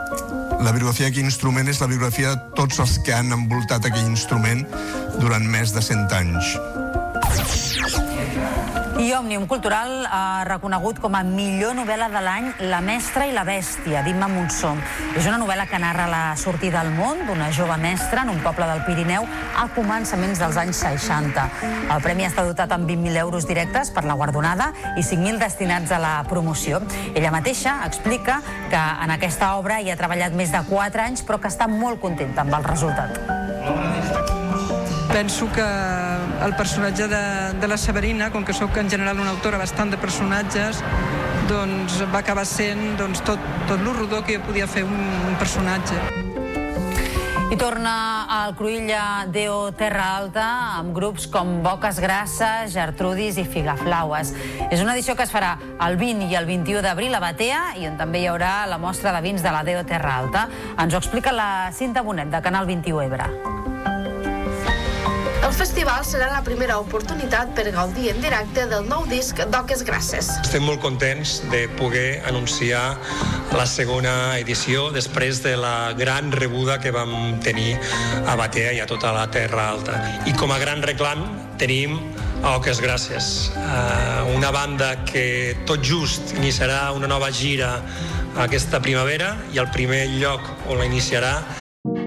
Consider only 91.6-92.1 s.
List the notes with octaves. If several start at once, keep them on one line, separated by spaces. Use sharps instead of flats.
D#3 F#3 A#3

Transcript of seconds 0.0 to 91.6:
la biografia d'aquell instrument és la biografia de tots els que han envoltat aquell instrument durant més de 100 anys. I Òmnium Cultural ha reconegut com a millor novel·la de l'any La mestra i la bèstia, d'Imma Monsó. És una novel·la que narra la sortida al món d'una jove mestra en un poble del Pirineu a començaments dels anys 60. El premi està dotat amb 20.000 euros directes per la guardonada i 5.000 destinats a la promoció. Ella mateixa explica que en aquesta obra hi ha treballat més de 4 anys però que està molt contenta amb el resultat penso que el personatge de, de la Severina, com que sóc en general una autora bastant de personatges, doncs va acabar sent doncs, tot, tot lo rodó que jo podia fer un, un personatge. I torna al Cruïlla Deo Terra Alta amb grups com Boques Grasses, Gertrudis i Figaflaues. És una edició que es farà el 20 i el 21 d'abril a Batea i on també hi haurà la mostra de vins de la Deo Terra Alta. Ens ho explica la Cinta Bonet de Canal 21 Ebre. Festival serà la primera oportunitat per gaudir en directe del nou disc d'Oques Grasses. Estem molt contents de poder anunciar la segona edició després de la gran rebuda que vam tenir a Batea i a tota la Terra Alta. I com a gran reclam tenim Oques Gràcies, uh, una banda que tot just iniciarà una nova gira aquesta primavera i el primer lloc on la iniciarà